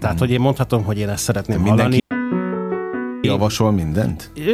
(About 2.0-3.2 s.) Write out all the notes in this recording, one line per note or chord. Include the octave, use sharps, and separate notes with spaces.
B3
F#3
A4
F#4
B3